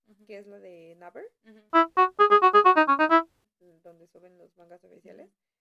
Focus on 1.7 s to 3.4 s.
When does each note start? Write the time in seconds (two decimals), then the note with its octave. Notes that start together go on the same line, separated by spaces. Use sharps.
1.74 E4
1.97 F#4
2.20 G#4
2.31 G#4
2.42 F#4
2.54 G#4
2.66 F#4
2.77 D#4
2.88 C#4
2.99 D#4
3.11 E4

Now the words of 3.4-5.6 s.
donde suben los mangas oficiales